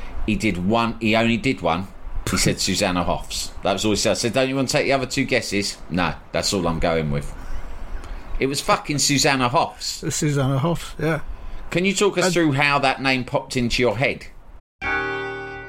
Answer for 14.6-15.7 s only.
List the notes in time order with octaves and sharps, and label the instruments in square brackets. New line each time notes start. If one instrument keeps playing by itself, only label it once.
[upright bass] D#1 [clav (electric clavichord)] D#3 C#4 G5 [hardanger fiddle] G4 [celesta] F#6 C#7 D7